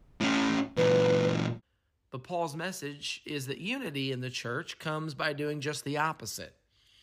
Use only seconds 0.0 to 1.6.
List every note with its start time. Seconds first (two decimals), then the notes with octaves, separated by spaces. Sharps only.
0.21 A2 C#4
0.77 A#2 E3 B4